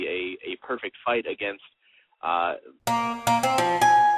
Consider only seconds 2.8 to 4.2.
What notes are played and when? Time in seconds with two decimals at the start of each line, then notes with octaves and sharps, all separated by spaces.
2.87 A#3
3.27 A#3
3.43 C4
3.58 F3
3.82 G#5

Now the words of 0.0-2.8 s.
a a perfect fight against. Uh,